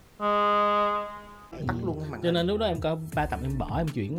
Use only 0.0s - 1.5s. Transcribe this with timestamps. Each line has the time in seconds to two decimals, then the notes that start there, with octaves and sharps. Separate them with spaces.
0.21 G#3